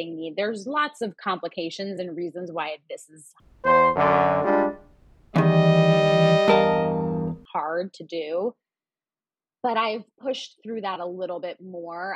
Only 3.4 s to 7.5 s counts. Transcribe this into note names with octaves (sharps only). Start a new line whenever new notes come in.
E2 C5
F#2 D3
G3 G#3 D4 F4
E2 D#3 E3 G3 D#5
E2 G2 A#4 F5 A5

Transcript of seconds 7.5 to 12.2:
hard to do but I've pushed through that a little bit more,